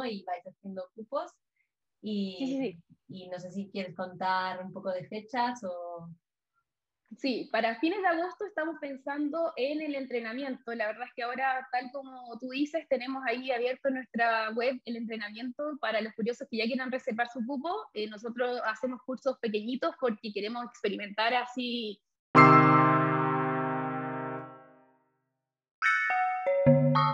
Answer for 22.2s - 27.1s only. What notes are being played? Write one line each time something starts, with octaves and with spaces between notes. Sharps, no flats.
C3 D#3 C6 D6 E6 C7
E6 F#6 G6 A6 A#6 C#7
F#5
C#5
D3
A5 C#6 D#6 E6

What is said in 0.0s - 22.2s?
Y vais haciendo cupos. Y, y no sé si quieres contar un poco de fechas o... Sí, para fines de agosto estamos pensando en el entrenamiento. La verdad es que ahora, tal como tú dices, tenemos ahí abierto nuestra web el entrenamiento para los curiosos que ya quieran reservar su cupo. Eh, nosotros hacemos cursos pequeñitos porque queremos experimentar así